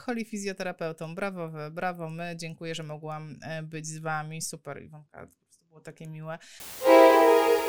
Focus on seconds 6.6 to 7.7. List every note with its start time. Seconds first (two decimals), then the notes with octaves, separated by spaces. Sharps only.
6.83 E4 G4 G#4 A#4 C5
7.21 G#4 A#4